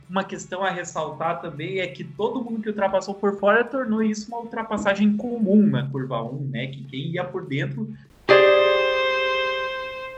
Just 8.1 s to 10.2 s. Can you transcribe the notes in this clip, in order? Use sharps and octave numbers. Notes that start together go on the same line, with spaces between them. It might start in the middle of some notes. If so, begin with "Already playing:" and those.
G4 G#4 C5 D5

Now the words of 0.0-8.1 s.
Uma questão a ressaltar também é que todo mundo que ultrapassou por fora tornou isso uma ultrapassagem comum na curva 1, né? Que quem ia por dentro